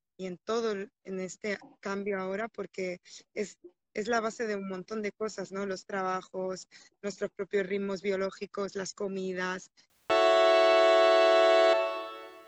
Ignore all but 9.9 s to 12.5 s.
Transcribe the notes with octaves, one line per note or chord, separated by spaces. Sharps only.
E4 F#4 A4 C#5 E5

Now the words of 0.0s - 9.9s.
y en todo, en este cambio ahora, porque es, es la base de un montón de cosas, ¿no? Los trabajos, nuestros propios ritmos biológicos, las comidas,